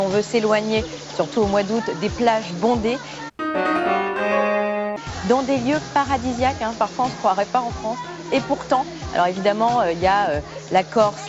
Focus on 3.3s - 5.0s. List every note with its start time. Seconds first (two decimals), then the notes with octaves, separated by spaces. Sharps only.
3.39 D#4
3.55 F#3 D4
3.65 D#4
3.75 F4
3.85 G3 F#4
4.16 G#3 C5
4.31 C#5